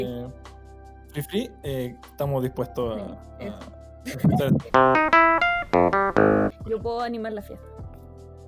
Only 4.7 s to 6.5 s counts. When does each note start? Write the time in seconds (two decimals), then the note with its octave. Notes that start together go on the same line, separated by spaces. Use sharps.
4.74 C3
4.95 D#4
5.13 E4
5.41 F5
5.73 F2
5.93 G3
6.17 G#1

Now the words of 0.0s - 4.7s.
eh, Free Free, eh, estamos dispuestos a, Sí, a- a.